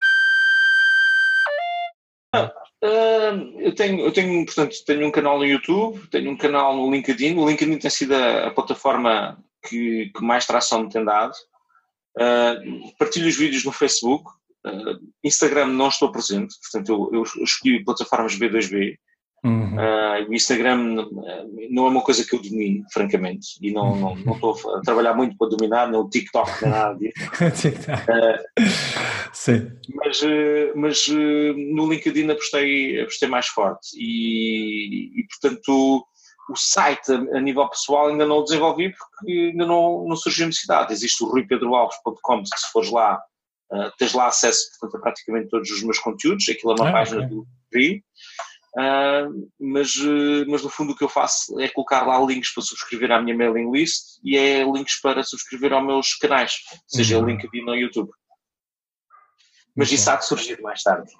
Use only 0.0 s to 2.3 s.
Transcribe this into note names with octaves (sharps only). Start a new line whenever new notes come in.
G6
D5
F5